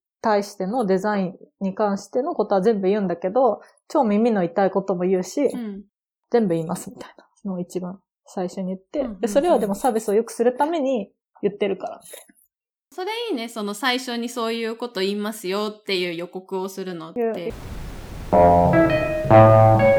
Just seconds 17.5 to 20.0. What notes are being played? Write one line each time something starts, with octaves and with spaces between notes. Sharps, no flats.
F2
E4
D#5
A2
C#5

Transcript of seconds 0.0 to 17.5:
対してのデザインに関してのことは全部言うんだけど、超耳の痛いことも言うし、うん。全部言いますみたいなのを一番最初に言って、うんうんうんで、それはでもサービスを良くするために言ってるから。それいいね。その最初にそういうこと言いますよっていう予告をするのって。